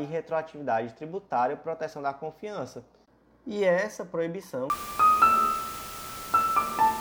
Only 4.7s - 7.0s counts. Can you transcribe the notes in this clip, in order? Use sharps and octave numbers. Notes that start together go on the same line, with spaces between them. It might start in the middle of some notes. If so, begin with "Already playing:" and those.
Already playing: D6
D#6
E6
E6
D6
A5